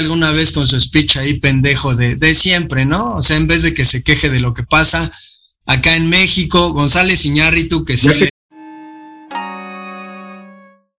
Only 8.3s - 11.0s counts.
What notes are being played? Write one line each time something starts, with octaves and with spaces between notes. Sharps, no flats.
D#4 A5
G3 C#4 F#4 C#5 A#5 D#6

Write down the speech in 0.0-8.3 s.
alguna vez con su speech ahí pendejo de, de siempre, ¿no? O sea, en vez de que se queje de lo que pasa acá en México, González Iñárritu, que Ya se